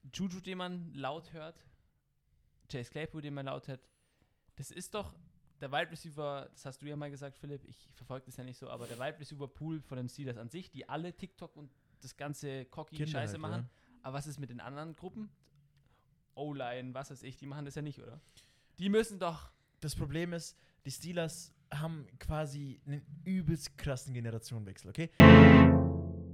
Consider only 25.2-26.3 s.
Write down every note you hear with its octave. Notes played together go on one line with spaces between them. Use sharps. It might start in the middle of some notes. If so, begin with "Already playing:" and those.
Already playing: F2 C#3 E3 A3 C4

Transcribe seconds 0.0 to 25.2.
Juju, den man laut hört, Chase Claypool, den man laut hört. Das ist doch der Wide Receiver, das hast du ja mal gesagt, Philipp, ich verfolge das ja nicht so, aber der Wide Receiver Pool von den Steelers an sich, die alle TikTok und das ganze cocky Kinder Scheiße halt, machen. Aber was ist mit den anderen Gruppen? O-Line, was weiß ich, die machen das ja nicht, oder? Die müssen doch. Das Problem ist, die Steelers haben quasi einen übelst krassen Generationenwechsel, okay?